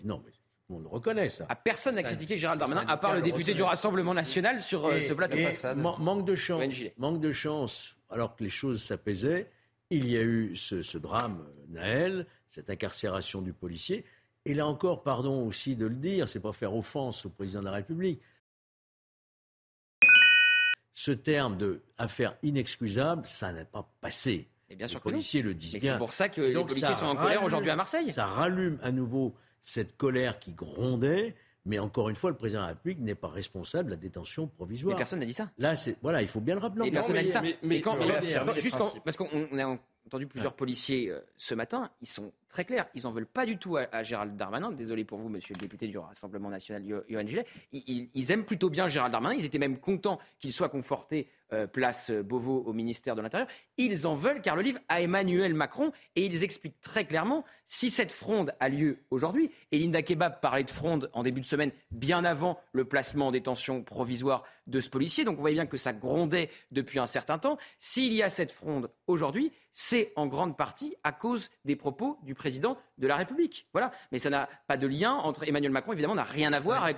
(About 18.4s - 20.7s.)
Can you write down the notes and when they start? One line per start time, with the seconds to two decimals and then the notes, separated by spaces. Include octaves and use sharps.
20.02 D#7
20.09 F#6
20.15 F#7
20.22 A#6